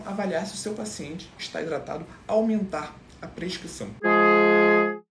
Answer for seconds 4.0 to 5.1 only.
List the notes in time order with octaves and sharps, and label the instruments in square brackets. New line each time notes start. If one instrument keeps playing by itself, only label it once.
[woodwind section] F3 G#3 G#4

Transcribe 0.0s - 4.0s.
avaliar se o seu paciente está hidratado, aumentar a prescrição